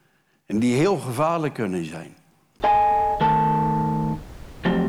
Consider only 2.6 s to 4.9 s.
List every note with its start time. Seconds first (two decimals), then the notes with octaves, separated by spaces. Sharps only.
2.64 A4 D#5 G#5
3.21 D#3 A3 A4 A#4 A5
4.65 F3 F#3 A3 C4 G4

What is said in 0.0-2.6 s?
En die heel gevaarlijk kunnen zijn.